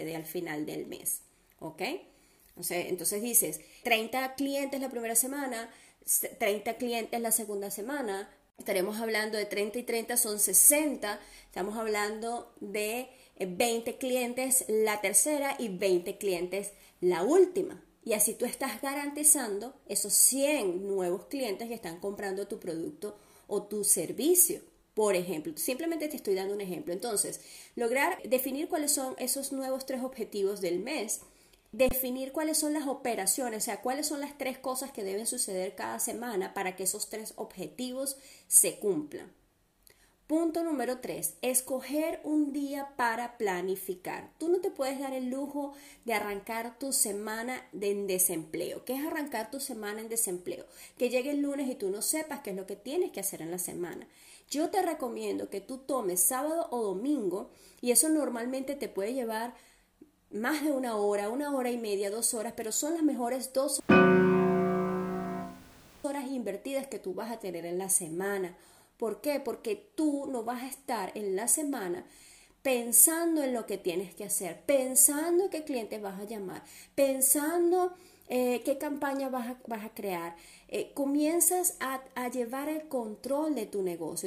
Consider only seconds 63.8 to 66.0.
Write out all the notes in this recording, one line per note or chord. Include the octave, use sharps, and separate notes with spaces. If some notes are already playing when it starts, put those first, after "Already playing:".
G#1 F#3 D6 F#6 D#7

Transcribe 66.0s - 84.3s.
horas invertidas que tú vas a tener en la semana. ¿Por qué? Porque tú no vas a estar en la semana pensando en lo que tienes que hacer, pensando qué clientes vas a llamar, pensando eh, qué campaña vas a, crear. Eh, comienzas a, a, llevar el control de tu negocio.